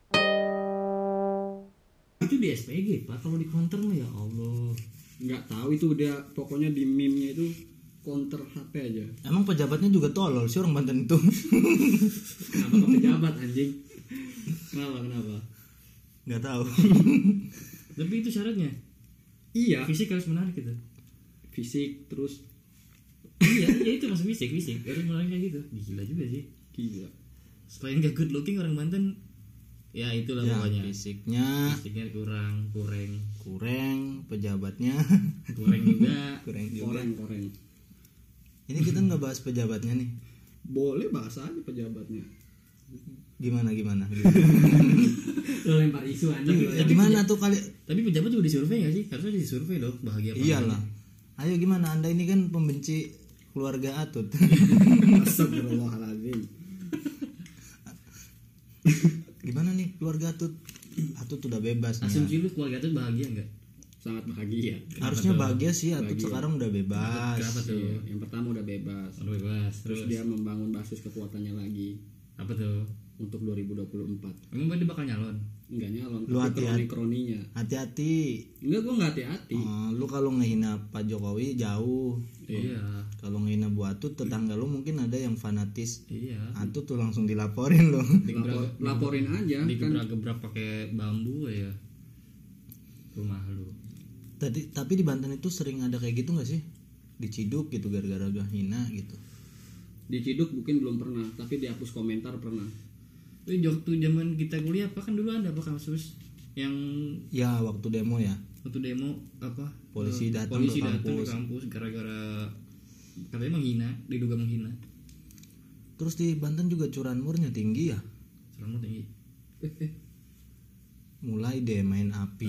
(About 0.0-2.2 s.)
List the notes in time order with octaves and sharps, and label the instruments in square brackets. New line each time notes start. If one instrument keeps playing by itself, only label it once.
[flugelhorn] G3 [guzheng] D#5